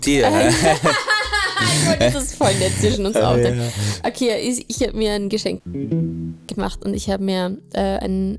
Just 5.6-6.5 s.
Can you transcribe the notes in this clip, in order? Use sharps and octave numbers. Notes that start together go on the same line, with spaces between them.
F2
C#3
A2
E3
E2